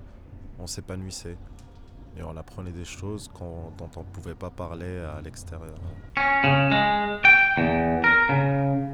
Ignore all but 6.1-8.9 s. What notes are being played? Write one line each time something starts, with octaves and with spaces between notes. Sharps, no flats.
C#4
C#3
G#3
G5
E2
A#4
C#3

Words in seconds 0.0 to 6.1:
on s'épanouissait et on apprenait des choses dont on ne pouvait pas parler à l'extérieur.